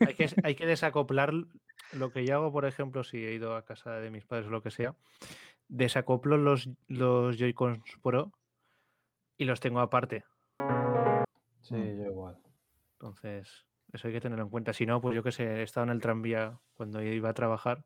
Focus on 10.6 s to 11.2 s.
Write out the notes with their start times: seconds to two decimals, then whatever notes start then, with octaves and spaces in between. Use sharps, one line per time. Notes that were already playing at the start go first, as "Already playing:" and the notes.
Already playing: C#3 C#4
10.69 B2 B3
10.84 B3
10.95 A#3
11.06 G#3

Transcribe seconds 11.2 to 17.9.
Sí, Mm. yo igual. Entonces, eso hay que tenerlo en cuenta. Si no, pues yo qué sé, he estado en el tranvía cuando iba a trabajar,